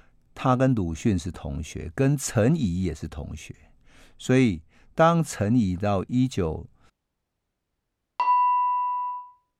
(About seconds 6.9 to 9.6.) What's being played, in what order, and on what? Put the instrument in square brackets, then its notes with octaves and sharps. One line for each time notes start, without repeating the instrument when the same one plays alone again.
[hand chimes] B5